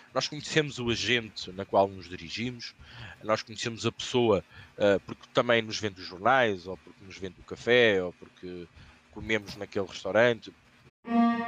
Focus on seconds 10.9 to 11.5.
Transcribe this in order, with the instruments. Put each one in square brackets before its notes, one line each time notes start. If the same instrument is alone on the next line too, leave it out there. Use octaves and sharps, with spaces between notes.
[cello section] A#3